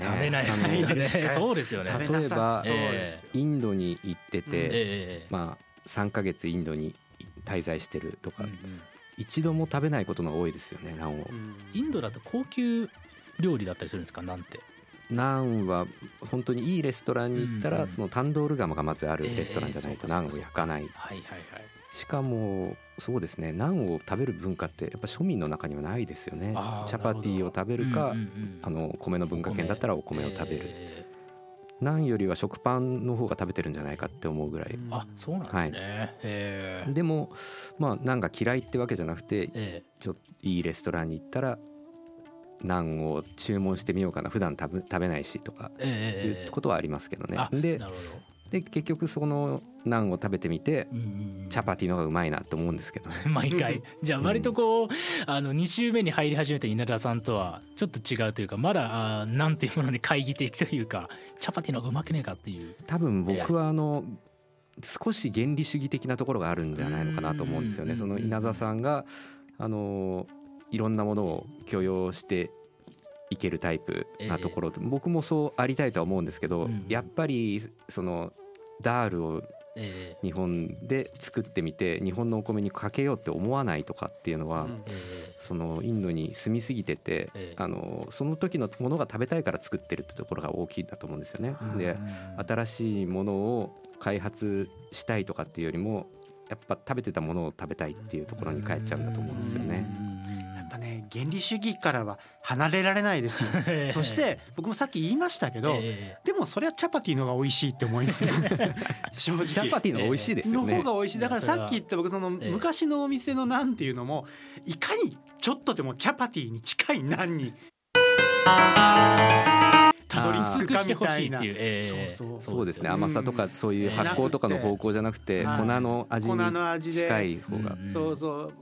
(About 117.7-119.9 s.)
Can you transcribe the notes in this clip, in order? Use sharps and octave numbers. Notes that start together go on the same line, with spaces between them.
B4
C5
F#3
E4
G#3
A2
A2
G#5
D#4
E4
D#4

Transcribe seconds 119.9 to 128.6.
たどり着くかみたいな。あー薄くしてほしいっていう。ええ。そうそう。そうですね。よ甘さとかそういう発酵とかの方向じゃなくてはい粉の味粉の味でに近い方がうんそうそう。